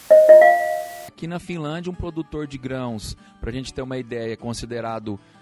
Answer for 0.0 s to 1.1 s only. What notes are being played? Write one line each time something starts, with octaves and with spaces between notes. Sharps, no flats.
C5 D#5
F4 D#5
F5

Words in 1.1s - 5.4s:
Aqui na Finlândia, um produtor de grãos, para a gente ter uma ideia, considerado